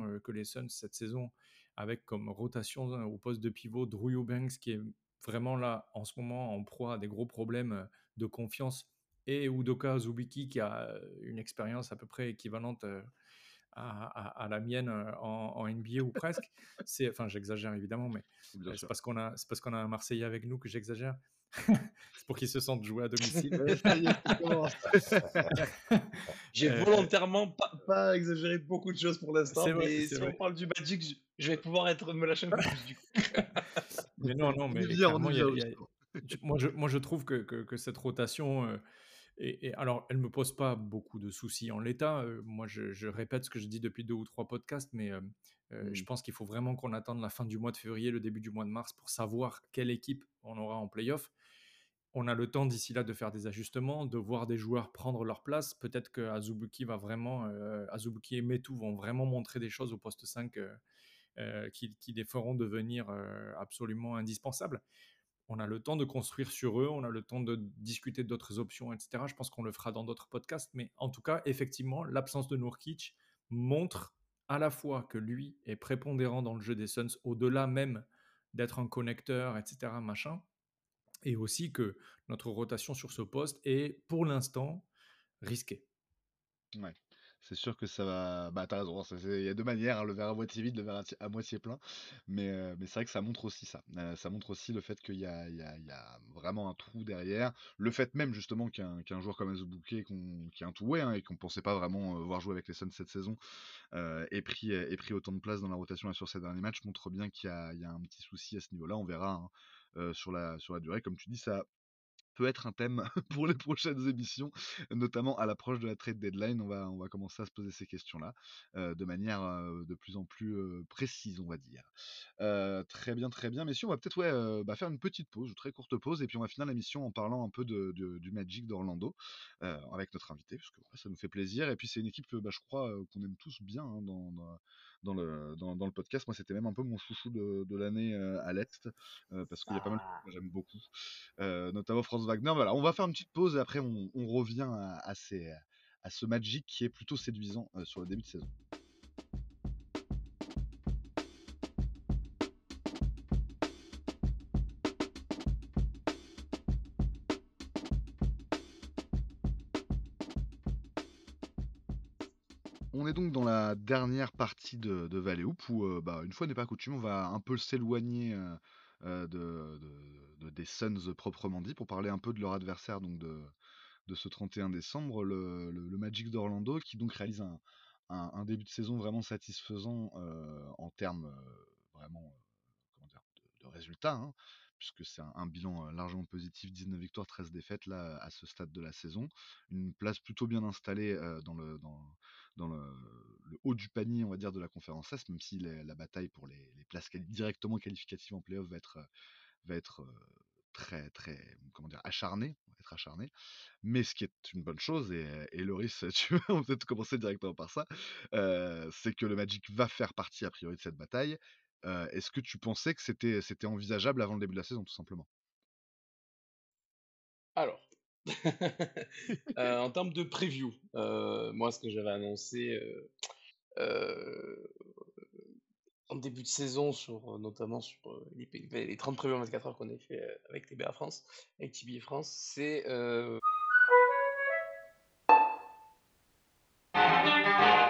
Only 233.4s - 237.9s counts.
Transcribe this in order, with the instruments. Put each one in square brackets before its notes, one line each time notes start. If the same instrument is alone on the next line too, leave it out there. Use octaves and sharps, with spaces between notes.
[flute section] D#6
F#6
B4
C#5
C#5
E5
[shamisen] A5
[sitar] G2 B2 G#3
E2
G3 D4
G3
G2 G#3 A#3
A#2 G#3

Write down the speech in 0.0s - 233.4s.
euh, que les Suns cette saison, avec comme rotation euh, au poste de pivot Drew Eubanks qui est vraiment là en ce moment en proie à des gros problèmes de confiance et Udoka Zubiki qui a une expérience à peu près équivalente à, à- à la mienne euh, en, en NBA ou presque. C'est, enfin, j'exagère évidemment, mais euh, c'est parce qu'on a, c'est parce qu'on a un Marseillais avec nous que j'exagère. c'est pour qu'ils se sentent jouer à domicile. J'ai Euh, volontairement pas, pas exagéré beaucoup de choses pour l'instant, mais si vrai. on parle du Magic, je, vais pouvoir être me lâcher un peu plus du coup. Mais non, non, On mais moi, je, moi, je trouve que, que, que cette rotation, euh, et, et alors, elle me pose pas beaucoup de soucis en l'état. Euh, moi, je, je répète ce que je dis depuis deux ou trois podcasts, mais euh, euh, je pense qu'il faut vraiment qu'on attende la fin du mois de février, le début du mois de mars, pour savoir quelle équipe on aura en playoff. On a le temps d'ici là de faire des ajustements, de voir des joueurs prendre leur place. Peut-être que Azubuki va vraiment, Azubuki et Metu vont vraiment montrer des choses au poste 5 euh, euh, qui, qui les feront devenir absolument indispensables. On a le temps de construire sur eux, on a le temps de discuter d'autres options, etc. Je pense qu'on le fera dans d'autres podcasts, mais en tout cas, effectivement, l'absence de Nurkic montre à la fois que lui est prépondérant dans le jeu des Suns, au-delà même d'être un connecteur, etc., machin, et aussi que notre rotation sur ce poste est, pour l'instant, risquée. C'est sûr que ça va. Bah, t'as raison. c'est- Il y a deux manières, hein, le verre à moitié vide, le verre à, ti- à moitié plein. Mais, euh, mais c'est vrai que ça montre aussi ça. Euh, ça montre aussi le fait qu'il y a, y a- y a vraiment un trou derrière. Le fait même, justement, qu'un joueur comme Azubuike, qu'on- qui est un tout-way, hein, et qu'on pensait pas vraiment euh, voir jouer avec les Suns cette saison, ait, pris, autant de place dans la rotation sur ces derniers matchs, montre bien qu'il y a, un petit souci à ce niveau-là. On verra hein, sur la durée. Comme tu dis, ça peut être un thème pour les prochaines émissions, notamment à l'approche de la trade deadline. On va, on va commencer à se poser ces questions-là euh, de manière euh, de plus en plus euh, précise, on va dire. Très bien, très bien. Messieurs, on va peut-être ouais, bah, faire une petite pause, une très courte pause, et puis on va finir l'émission en parlant un peu de, de- du Magic d'Orlando avec notre invité, parce que ça nous fait plaisir. Et puis c'est une équipe, bah, je crois, qu'on aime tous bien hein, dans, dans, dans le, dans, dans le podcast. Moi, c'était même un peu mon chouchou de, de l'année à l'Est, parce qu'il y a pas mal de Ah. que j'aime beaucoup, notamment Voilà, on va faire une petite pause et après on, revient à, ce Magic qui est plutôt séduisant euh, sur le début de saison. On est donc dans la dernière partie de, de Valley Hoop où, euh, bah, une fois n'est pas coutume, on va un peu s'éloigner euh, de, de- de- des Suns proprement dit pour parler un peu de leur adversaire donc de, ce 31 décembre, le, Magic d'Orlando qui donc réalise un, début de saison vraiment satisfaisant euh, en termes euh, vraiment euh, de, résultats, hein, puisque c'est un, bilan largement positif, 19 victoires, 13 défaites là à ce stade de la saison. Une place plutôt bien installée dans, le, dans, le, haut du panier, on va dire, de la conférence Est, même si la bataille pour les, places directement qualificatives en playoff va être, va être très, très, comment dire, acharnée, va être acharnée. Mais ce qui est une bonne chose, et, et Loris, tu vas peut-être commencer directement par ça, c'est que le Magic va faire partie a priori de cette bataille. Euh, Est-ce que tu pensais que c'était envisageable avant le début de la saison, tout simplement? Alors, euh, en termes de preview, euh, moi, ce que j'avais annoncé en début de saison, sur, notamment sur les, les 30 premières 24 heures qu'on a fait avec TBA France, avec TBA France, c'est